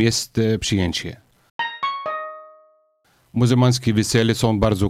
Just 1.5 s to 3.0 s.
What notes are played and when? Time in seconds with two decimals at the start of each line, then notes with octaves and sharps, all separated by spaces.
1.59 A#5
1.83 C#6
2.06 D#5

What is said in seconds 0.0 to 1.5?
jest e, przyjęcie.